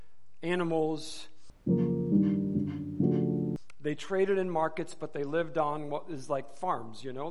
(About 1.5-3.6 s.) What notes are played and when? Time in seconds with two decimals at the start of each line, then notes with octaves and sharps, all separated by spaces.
1.66 F2 C#3 F#3 A#3
2.11 G2 D#3 G3
2.55 F#2 D3 F#3
3.00 C#3 F3 A3 D4 F#4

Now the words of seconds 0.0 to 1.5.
animals.